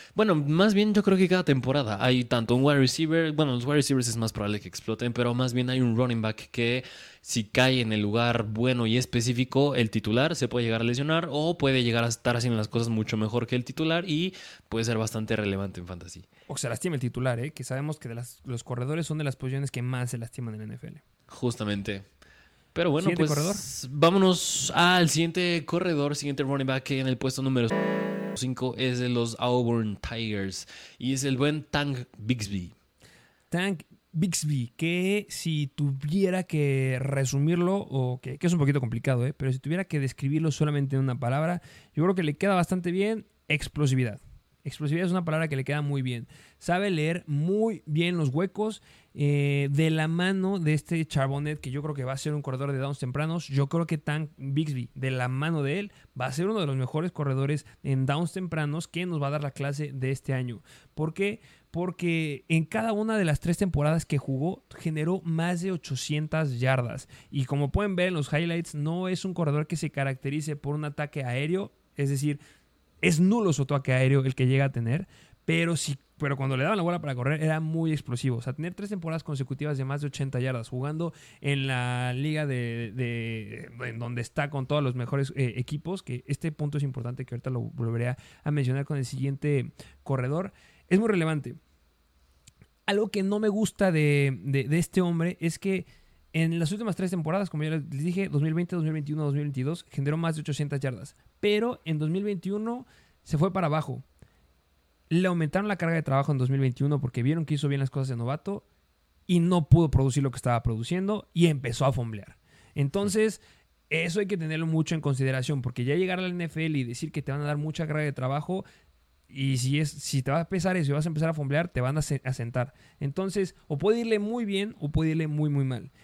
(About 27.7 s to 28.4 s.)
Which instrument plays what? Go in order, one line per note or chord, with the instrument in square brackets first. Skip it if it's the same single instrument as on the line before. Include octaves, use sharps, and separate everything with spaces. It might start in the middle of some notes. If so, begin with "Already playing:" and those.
Already playing: [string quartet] E3 A3 C#4 [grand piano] G3